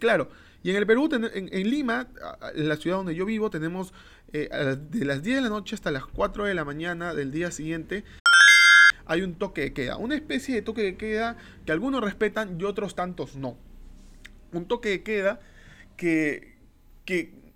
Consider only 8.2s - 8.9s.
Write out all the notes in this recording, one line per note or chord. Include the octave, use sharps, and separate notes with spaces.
F6
G6
G#6
C7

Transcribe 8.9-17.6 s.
hay un toque de queda. Una especie de toque de queda que algunos respetan y otros tantos no. Un toque de queda que, que